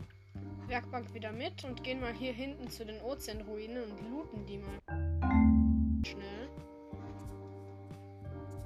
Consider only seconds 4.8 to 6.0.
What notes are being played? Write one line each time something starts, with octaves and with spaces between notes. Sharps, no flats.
E2 D3
D2 D3 G3 C4
A3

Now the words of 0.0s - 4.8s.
Werkbank wieder mit und gehen mal hier hinten zu den Ozeanruinen und looten die mal